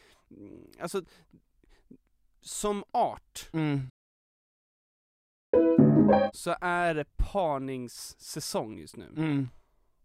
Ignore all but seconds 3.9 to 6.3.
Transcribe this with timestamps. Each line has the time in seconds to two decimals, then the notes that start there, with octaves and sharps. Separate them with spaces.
5.53 E4 B4
5.78 A1 D3 F#3
5.96 G#3 D#4
6.08 C5 C#5 D#5 G5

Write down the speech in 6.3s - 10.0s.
så är det parningssäsong just nu. Mm.